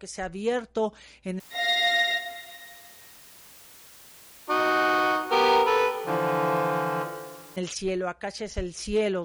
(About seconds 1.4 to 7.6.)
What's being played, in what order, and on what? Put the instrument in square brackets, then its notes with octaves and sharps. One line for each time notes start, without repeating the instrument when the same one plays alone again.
[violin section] F5 A#6
[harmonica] D#4 F#4
B3 G4 A#4
A4 B4
[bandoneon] D3 E3 F3